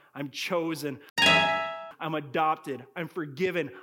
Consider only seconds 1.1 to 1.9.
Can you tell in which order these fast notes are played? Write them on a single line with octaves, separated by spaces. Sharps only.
A#5 G#5 E5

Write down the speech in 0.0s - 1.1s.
I'm chosen.